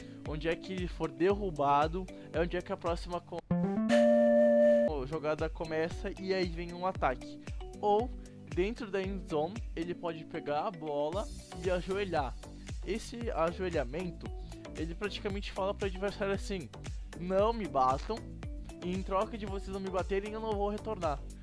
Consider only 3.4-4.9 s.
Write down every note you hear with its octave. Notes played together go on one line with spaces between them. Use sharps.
F3
G3
A3
A#3 D5